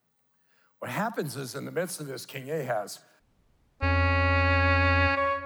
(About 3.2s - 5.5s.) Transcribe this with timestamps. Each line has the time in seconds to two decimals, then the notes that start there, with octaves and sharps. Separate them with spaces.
3.82 F2 C#4
5.17 C#5